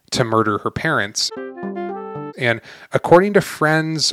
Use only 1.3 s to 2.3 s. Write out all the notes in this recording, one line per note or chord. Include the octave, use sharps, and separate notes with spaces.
A4
C4 G4
F4
G3
F4
G4
A4
D3